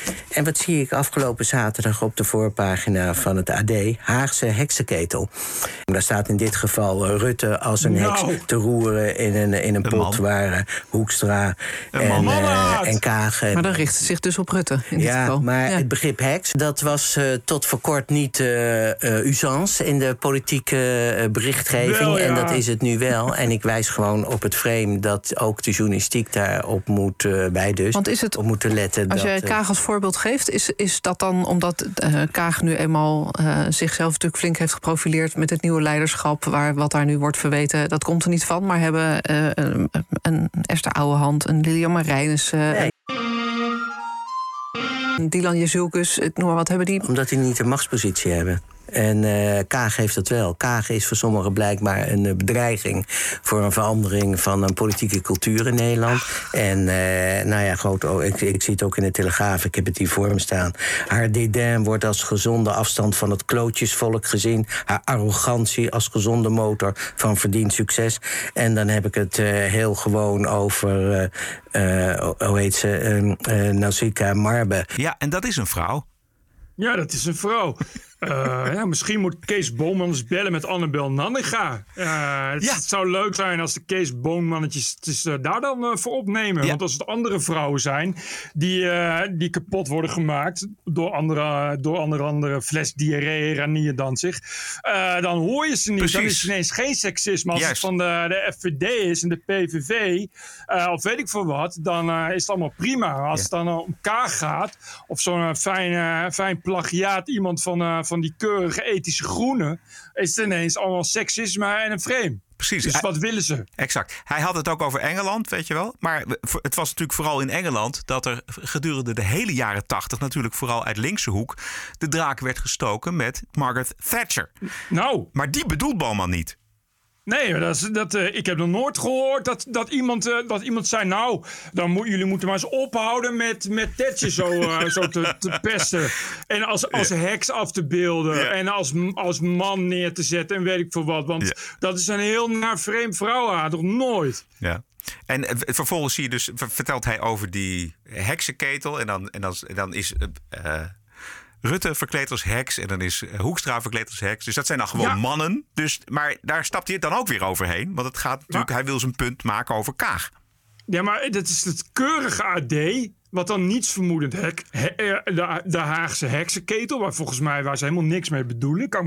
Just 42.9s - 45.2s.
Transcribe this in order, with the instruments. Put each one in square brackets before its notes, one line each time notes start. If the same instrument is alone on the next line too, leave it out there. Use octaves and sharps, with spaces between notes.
[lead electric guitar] C4 [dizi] D6
[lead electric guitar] A#3 [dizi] D#6
[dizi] D#6
D#6
F6
G#5
A#5
C6
D6
[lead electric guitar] A#3 [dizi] D#6
[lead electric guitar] C4 [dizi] F6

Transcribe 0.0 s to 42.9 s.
En wat zie ik afgelopen zaterdag op de voorpagina van het AD? Haagse heksenketel. Daar staat in dit geval eh, Rutte als een Nou. heks te roeren in een, in een pot man. waar eh, Hoekstra Een en, man. eh, en Kaag en Maar dan richt het zich dus op Rutte in dit ja, geval. maar Ja. het begrip heks, dat was eh, tot voor kort niet eh eh, usance in de politieke berichtgeving. Wel, ja. En dat is het nu wel. En ik wijs gewoon op het frame dat ook de journalistiek daarop moet eh bij dus. Want is het- op moeten letten. Als dat, jij eh, Kaag als voorbeeld geeft, is, is dat dan omdat eh, Kaag nu eenmaal zichzelf natuurlijk flink heeft geprofileerd met het nieuwe leiderschap, waar wat daar nu wordt verweten, dat komt er niet van. Maar hebben een, een Esther Ouwehand, een Lilian Marijnissen, Nee.